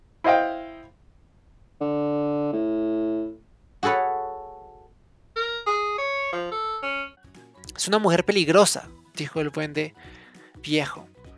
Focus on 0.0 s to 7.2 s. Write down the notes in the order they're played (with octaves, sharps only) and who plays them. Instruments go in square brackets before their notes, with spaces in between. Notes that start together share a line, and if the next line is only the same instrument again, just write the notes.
[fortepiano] E4 C5 D#5 F5 G5
[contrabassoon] D3
A2
[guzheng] F#4 G#4 A4 B4 C#5
[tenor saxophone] A#4
G#4
C#5
F3
A4
C#4